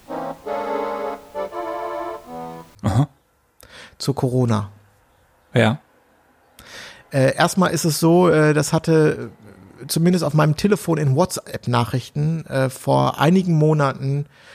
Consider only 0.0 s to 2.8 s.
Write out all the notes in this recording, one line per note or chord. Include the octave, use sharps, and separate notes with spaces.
E3 A#3 C4 C#4 D#4
G#3 A#3 C#4 D4 G#4 A4
F3 G3 D4 A4 D5
E4 F4 A4 D5
E2 B3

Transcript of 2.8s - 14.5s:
Aha. Zu Corona. Ja. Äh, erstmal ist es so, äh, das hatte zumindest auf meinem Telefon in WhatsApp-Nachrichten äh, vor einigen Monaten